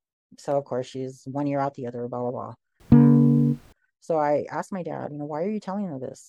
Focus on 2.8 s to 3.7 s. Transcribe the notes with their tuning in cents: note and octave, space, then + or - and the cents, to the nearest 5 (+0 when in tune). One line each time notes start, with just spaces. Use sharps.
D3 -35 A#3 +30